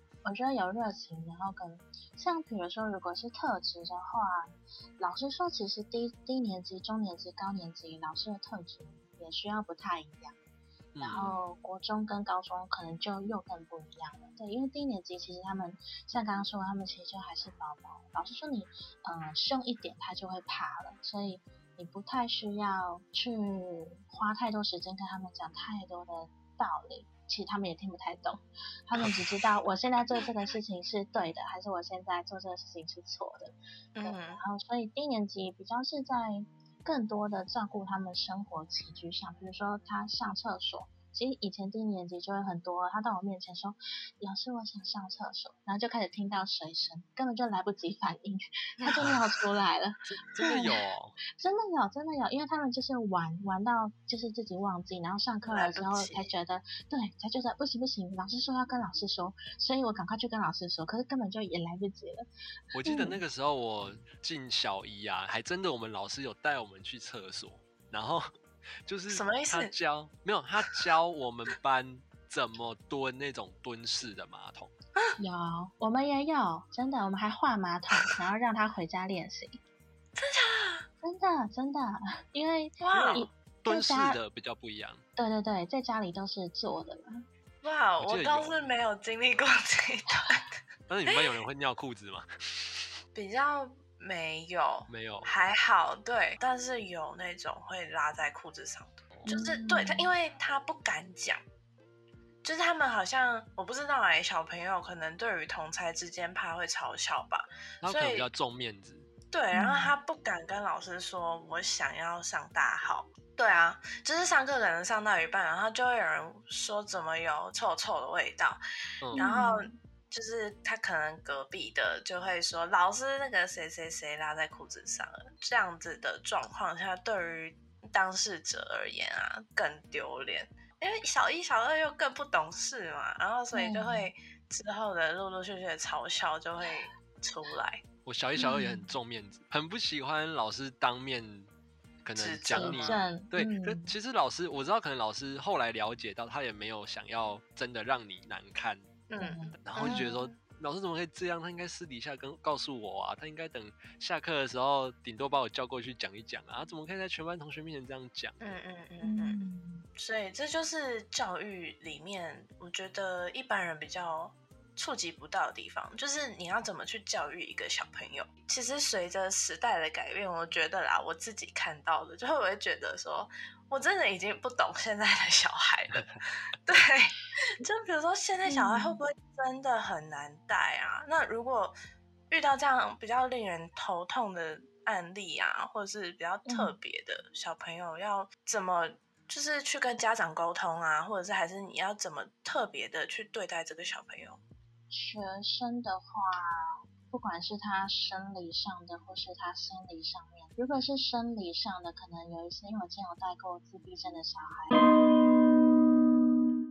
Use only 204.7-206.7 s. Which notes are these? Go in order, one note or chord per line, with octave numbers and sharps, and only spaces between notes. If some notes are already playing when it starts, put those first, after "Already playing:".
B3 D#4 C6